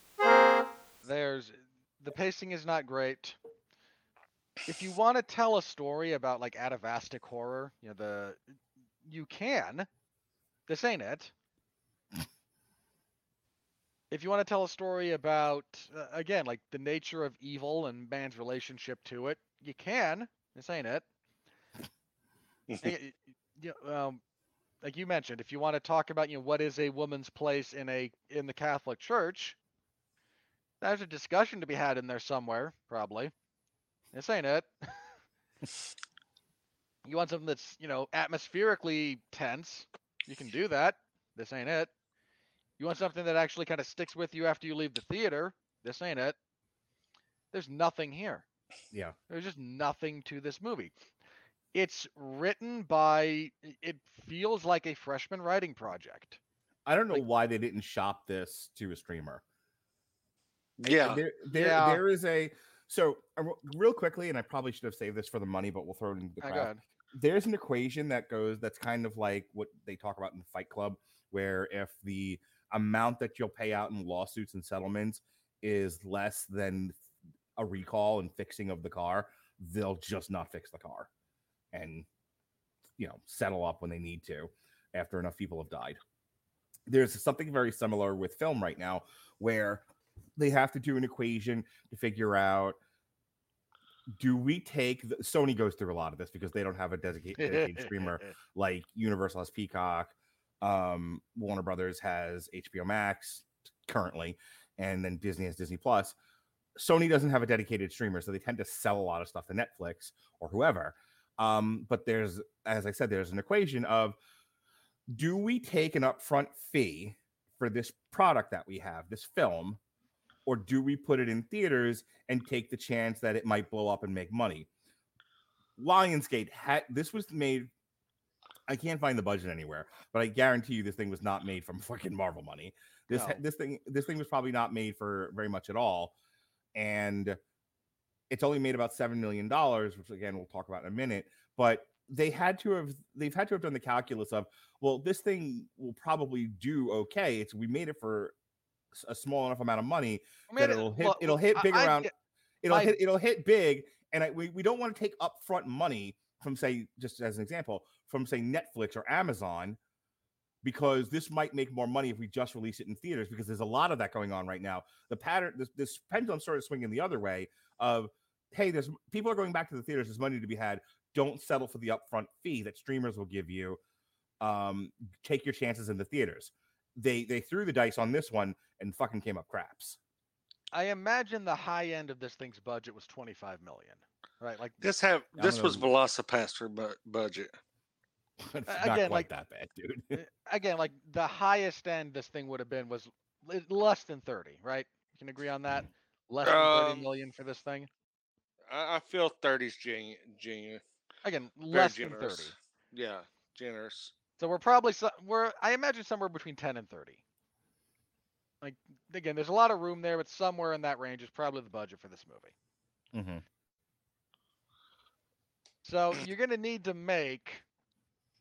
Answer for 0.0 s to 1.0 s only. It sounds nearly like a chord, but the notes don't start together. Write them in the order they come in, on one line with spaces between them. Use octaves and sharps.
G#4 C5 A#3 A#4 C4